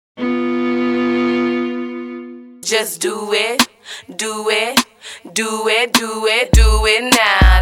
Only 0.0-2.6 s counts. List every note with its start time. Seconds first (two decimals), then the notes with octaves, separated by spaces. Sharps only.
0.18 B3 F4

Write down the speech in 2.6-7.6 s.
Just do it, do it, do it, do it, do it now.